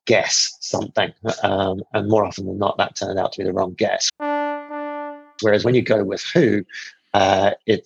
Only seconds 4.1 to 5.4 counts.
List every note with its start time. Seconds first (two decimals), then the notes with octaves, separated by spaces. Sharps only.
4.20 D4
4.70 D4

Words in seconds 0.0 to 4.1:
guess something. Um, and more often than not, that turned out to be the wrong guess.